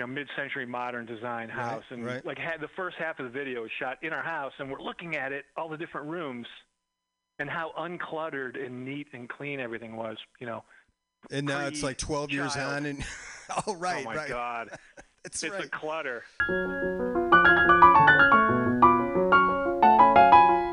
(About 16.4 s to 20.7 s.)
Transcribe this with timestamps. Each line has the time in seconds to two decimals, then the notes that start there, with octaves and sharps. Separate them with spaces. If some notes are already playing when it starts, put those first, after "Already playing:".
Already playing: F6 G#6
16.49 F#3
16.65 C#4
16.82 F#3
16.99 B3
17.15 F4
17.32 F3 D6 F#6
17.45 F6 G#6
17.49 F4
17.57 F6 G#6
17.65 F3 D6 F#6
17.82 C#4 B5 D6
17.94 A5 C#6
17.99 D3
18.07 F#6 A6
18.15 C#4 F6 G#6
18.32 A3 C#6 F6
18.49 B2
18.66 B2
18.82 F4 B5 D6
18.99 C#4
19.15 F#3
19.32 C#4 C#6 F6
19.49 C#4
19.65 F4
19.82 A3 F#5 A5
19.99 C#4 G#5 B5
20.16 F#3 F5 G#5
20.32 F4 G#5 B5
20.49 F4